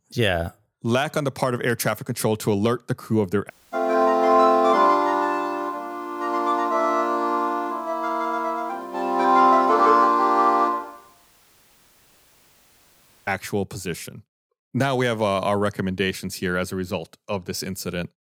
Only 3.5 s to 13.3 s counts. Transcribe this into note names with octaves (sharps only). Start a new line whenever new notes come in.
A3 C4 F4 F5
G5
A#5
C6
E6
D6
G3 D4 F4 C6
C6
A#5
A5
A#3 D4 F4
A#5
C6
D6
A#5
A#3 D4 F4 E5
A#3 E4
E5
F5
F5
F5
E5
F5
G3 C4 F4 G5
A5
G5
F5
E5
A#3 D4 F4 A4
G4
A4
G4
G4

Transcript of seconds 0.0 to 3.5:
yeah, Lack on the part of air traffic control to alert the crew of their